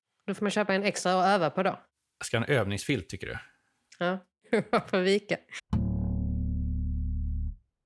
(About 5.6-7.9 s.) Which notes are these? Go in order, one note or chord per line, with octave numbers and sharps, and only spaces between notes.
D1 B3